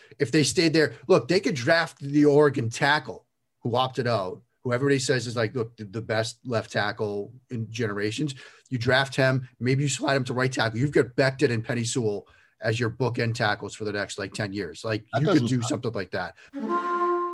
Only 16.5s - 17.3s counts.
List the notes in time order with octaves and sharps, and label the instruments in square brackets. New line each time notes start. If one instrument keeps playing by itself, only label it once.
[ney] C#4
A3
F4